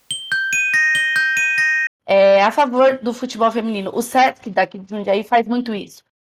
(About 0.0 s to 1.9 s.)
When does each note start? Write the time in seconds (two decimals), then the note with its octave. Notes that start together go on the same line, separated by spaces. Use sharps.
0.11 G7
0.32 G6
0.53 D#7
0.74 A#6
0.95 G7
1.16 G6
1.37 D#7
1.58 A#6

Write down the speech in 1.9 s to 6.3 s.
é, a favor do futebol feminino. O SESC daqui de Jundiaí faz muito isso.